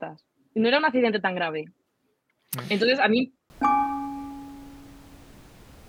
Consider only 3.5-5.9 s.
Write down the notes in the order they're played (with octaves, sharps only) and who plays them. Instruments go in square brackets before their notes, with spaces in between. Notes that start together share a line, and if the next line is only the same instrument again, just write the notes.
[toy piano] C#4 G#5 D6